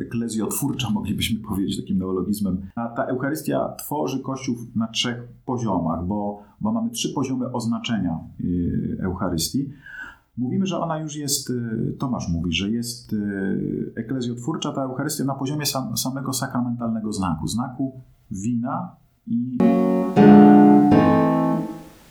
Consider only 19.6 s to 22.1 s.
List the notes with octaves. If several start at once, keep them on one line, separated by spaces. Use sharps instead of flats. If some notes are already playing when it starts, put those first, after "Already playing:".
Already playing: F#3 A#3 C#4
D3 F3 G#3
E3 A3 C4 D#4